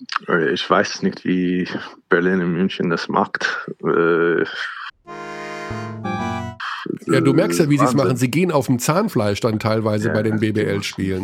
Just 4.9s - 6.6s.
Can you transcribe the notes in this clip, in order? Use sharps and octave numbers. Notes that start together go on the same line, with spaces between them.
D#3 G#3 F4
A2
G2 F3 G5 G#5 D6
F#2 A#2 E5 F#5 B5